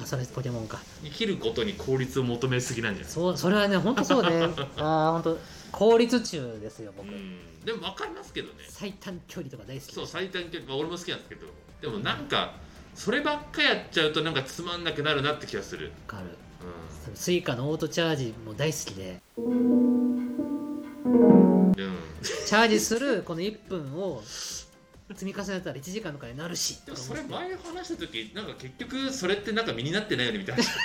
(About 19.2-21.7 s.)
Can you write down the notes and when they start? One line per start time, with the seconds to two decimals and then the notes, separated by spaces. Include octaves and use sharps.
19.37 A#3
19.46 B3
19.54 A#3
19.63 B3
19.71 D4
20.38 D4
21.05 B3
21.13 A#3
21.21 G#3
21.30 F#3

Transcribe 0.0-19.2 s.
あそれポケモンか。生きることに効率を求めすぎなんじゃない？そうそれはね本当そうね。ああ本当効率厨ですよ僕、うん。でも分かりますけどね。最短距離とか大好きそう最短距離、まあ、俺も好きなんですけど。でもなんかそればっかやっちゃうとなんかつまんなくなるなって気がする。わかる。Suica のオートチャージも大好きで。